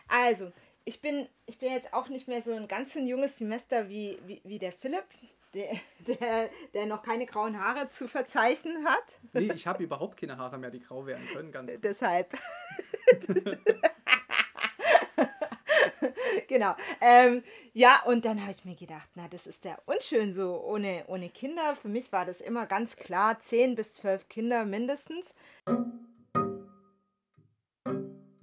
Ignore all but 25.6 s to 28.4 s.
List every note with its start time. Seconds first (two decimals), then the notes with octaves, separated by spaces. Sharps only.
25.67 F#3 G#3 A#3 B3
26.35 D#2 G#2 G3 F5 A#5 D#6
27.86 D3 G3 C4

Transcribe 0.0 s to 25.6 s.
Also, ich bin, ich bin jetzt auch nicht mehr so ein ganz ein junges Semester wie, wie, wie der Philipp der, der, der noch keine grauen Haare zu verzeichnen hat. Nee, ich habe überhaupt keine Haare mehr, die grau werden können. Ganz Deshalb. genau. Ähm, ja, und dann habe ich mir gedacht, na, das ist ja unschön so ohne, ohne Kinder. Für mich war das immer ganz klar, 10 bis 12 Kinder mindestens